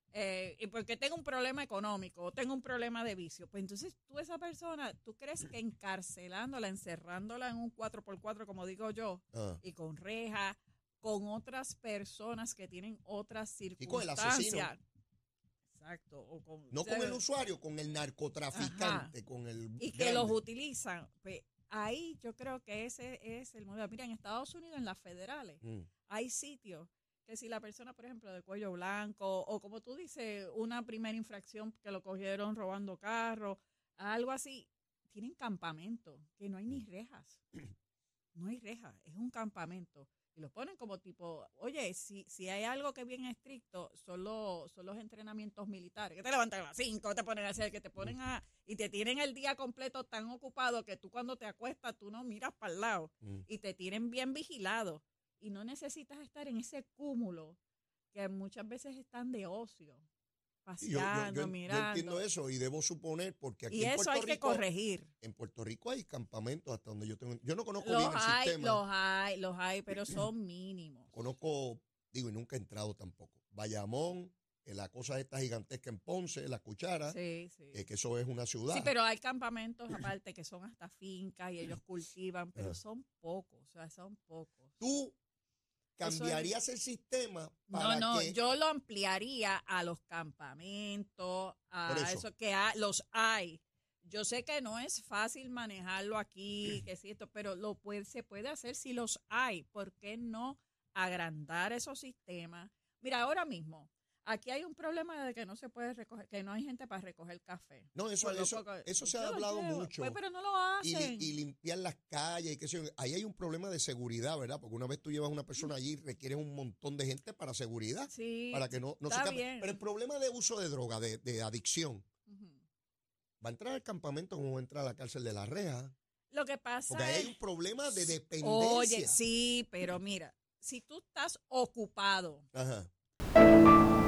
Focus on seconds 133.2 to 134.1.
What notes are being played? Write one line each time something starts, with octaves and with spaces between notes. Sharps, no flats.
A2 E3 A3 D4 E5
D6